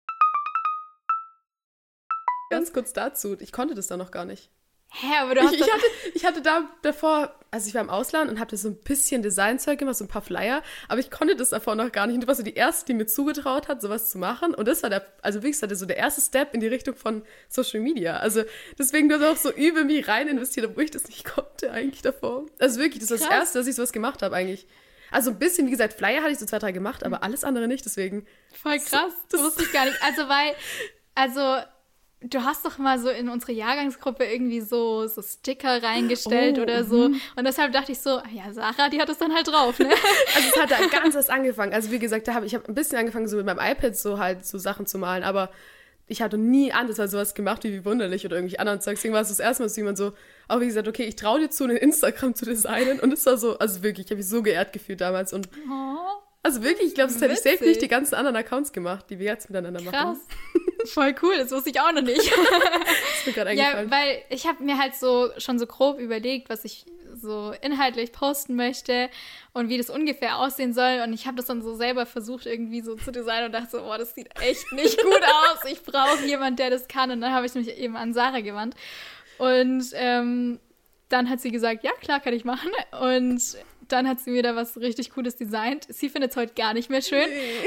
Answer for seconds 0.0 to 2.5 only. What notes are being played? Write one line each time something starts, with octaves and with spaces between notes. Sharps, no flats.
E6
D#6
D6
D#6
E6
D#6
E6
E6
B5